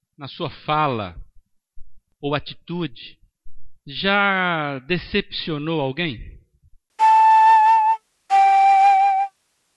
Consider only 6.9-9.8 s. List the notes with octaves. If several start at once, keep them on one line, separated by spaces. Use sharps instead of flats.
A5
G5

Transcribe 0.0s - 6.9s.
na sua fala ou atitude, já decepcionou alguém?